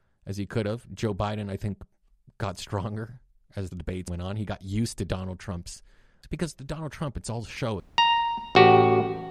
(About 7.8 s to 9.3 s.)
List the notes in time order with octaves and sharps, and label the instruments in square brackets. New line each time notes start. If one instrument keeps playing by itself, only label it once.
[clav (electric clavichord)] A#5
A1 F#4 G4